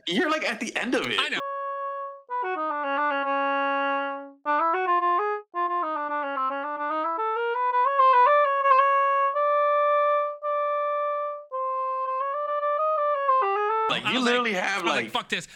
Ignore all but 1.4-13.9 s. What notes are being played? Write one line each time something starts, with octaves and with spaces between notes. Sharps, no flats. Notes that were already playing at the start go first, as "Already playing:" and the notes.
Already playing: C#5
B4
F#4
D#4
D4
C#4
D4
C#4
C#4
D4
E4
F#4
F4
F4
G#4
F4
F4
D#4
D4
D4
C#4
C4
C#4
D4
D4
D#4
E4
A4
A#4
B4
B4
C#5
C5
B4
D5
C#5
C#5
C5
C#5
D5
D5
C5
C5
C#5
D5
D5
D5
D#5
D5
C#5
C5
G4
G#4
A4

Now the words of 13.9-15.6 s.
Like I you literally like, have was like, fuck this.